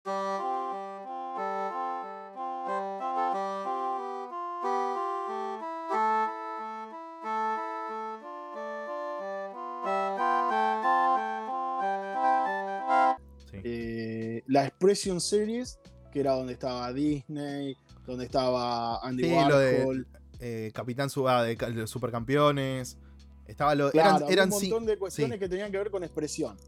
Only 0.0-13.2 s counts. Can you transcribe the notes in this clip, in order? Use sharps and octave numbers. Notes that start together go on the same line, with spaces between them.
G3 G4
C4 F4
G3
C4 F4
G3 A4
C4 F4
G3
C4 F4
G3 C5
C4 F4 E5
A4
G3 G4
C4 F4
B3
F4
B3 G4
F4
A3
E4
G4
A3 A4
E4
A3
E4
A3 A4
E4
A3
D4 F4
A3 D5
D4 F4
G3
B3 F4
G3 E5
B3 F4 G5
A3 G5
C4 F4 A5
A3 G5
C4 F4
G3 G5
G5
C4 E4
G5
G3 A5
G5
C4 E4
F5